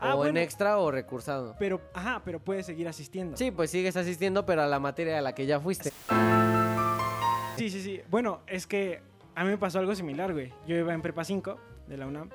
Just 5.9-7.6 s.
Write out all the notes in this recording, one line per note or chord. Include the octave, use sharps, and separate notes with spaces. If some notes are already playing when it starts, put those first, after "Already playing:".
A2 F3 A3 E6
E6
E6
D6
C6
A#5